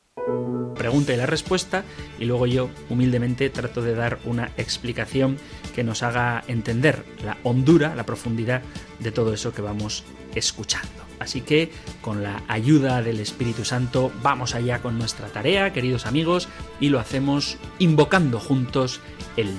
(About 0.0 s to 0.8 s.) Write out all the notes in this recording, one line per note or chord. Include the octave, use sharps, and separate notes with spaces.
B4
B2 A4
B2
A4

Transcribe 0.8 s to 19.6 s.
pregunta y la respuesta y luego yo humildemente trato de dar una explicación que nos haga entender la hondura, la profundidad de todo eso que vamos escuchando. Así que con la ayuda del Espíritu Santo vamos allá con nuestra tarea, queridos amigos, y lo hacemos invocando juntos el